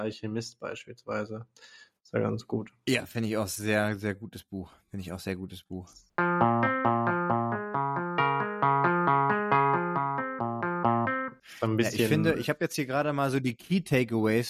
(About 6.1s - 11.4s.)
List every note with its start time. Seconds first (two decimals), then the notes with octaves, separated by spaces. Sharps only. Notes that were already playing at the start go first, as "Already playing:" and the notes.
6.18 F3
6.41 A#2
6.63 C4
6.85 A#2
7.07 F3
7.30 A#2
7.52 G#3
7.74 C#3
7.96 F3
8.18 C#3 A#4
8.40 G#3
8.62 C#3
8.84 F3
9.07 C#3
9.30 G#3
9.52 C#3 G#4
9.74 F3
9.96 C#3
10.18 C4
10.40 A#2
10.63 F3
10.85 A#2
11.07 C4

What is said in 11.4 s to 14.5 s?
Ein bisschen, ja, ich finde, ich habe jetzt hier gerade mal so die Key Takeaways